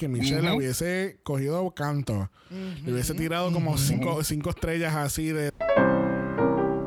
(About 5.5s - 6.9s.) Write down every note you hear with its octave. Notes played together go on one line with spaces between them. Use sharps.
E5
C#5
C2 C3 E3 G3 C#4 C5
C2 C3 E3 G3 C#4 A#4
G4